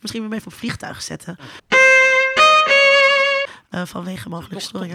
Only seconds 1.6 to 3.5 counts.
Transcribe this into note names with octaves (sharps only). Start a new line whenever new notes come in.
C5
D#5
C#5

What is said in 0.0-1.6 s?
Misschien weer even op vliegtuig zetten.